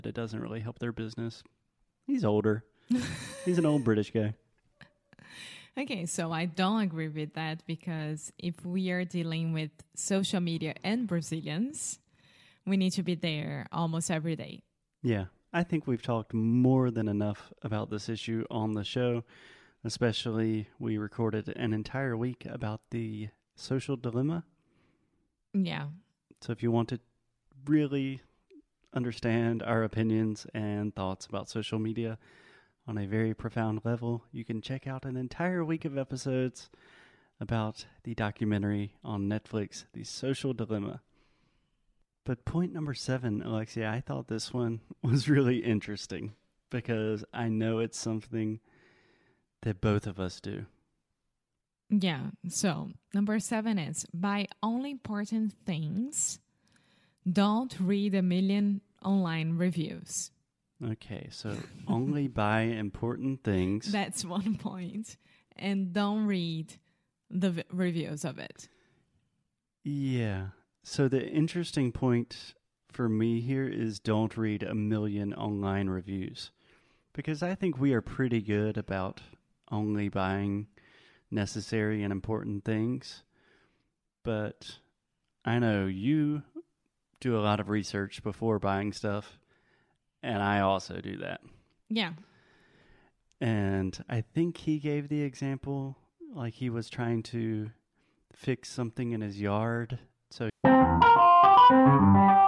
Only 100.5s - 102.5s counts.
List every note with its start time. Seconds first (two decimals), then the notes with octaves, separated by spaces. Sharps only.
100.65 C4
100.81 E2
101.02 A#4
101.16 F4
101.43 G4
101.57 B4
101.70 C4
101.86 C#3
101.99 G2
102.15 G3
102.28 G4